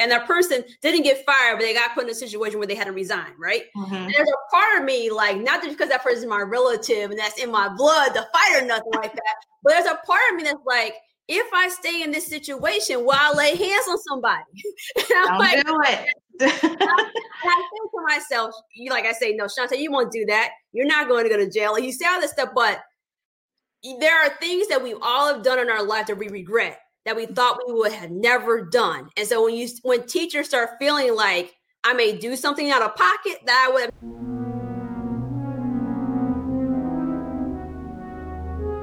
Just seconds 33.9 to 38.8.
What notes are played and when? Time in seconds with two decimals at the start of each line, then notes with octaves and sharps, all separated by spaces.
34.01 A#2 A#3
34.19 A#2 B3
34.39 A#2 B3
34.57 F#3 B3
34.70 A#3
34.77 F#3 B3
34.96 C2
35.14 B2 C4
35.29 C#4
35.34 C2
35.43 C4
35.53 C2 B3
35.72 F#3 A#3
35.86 B3
35.91 F#3
36.00 C4
36.10 C2 B3
36.29 E2 B3
36.43 C4
36.48 C3
36.57 B3
36.67 E3 D#4
36.81 D#4
36.85 E2 E4
37.05 C3
37.23 C3
37.43 D#2 F#4
37.61 D#2
37.81 F#3
38.00 D#2 F#4
38.19 D#2
38.38 D#2
38.57 C3 G#4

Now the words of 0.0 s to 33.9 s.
and that person didn't get fired, but they got put in a situation where they had to resign. Right? Mm-hmm. there's a part of me like not just because that person is my relative and that's in my blood to fight or nothing like that, but there's a part of me that's like if I stay in this situation, will I lay hands on somebody? Don't like, do it. And I think to myself, you like I say, no, Shante, you won't do that. You're not going to go to jail. Like you say all this stuff, but there are things that we all have done in our life that we regret that we thought we would have never done. And so when you when teachers start feeling like I may do something out of pocket that I would have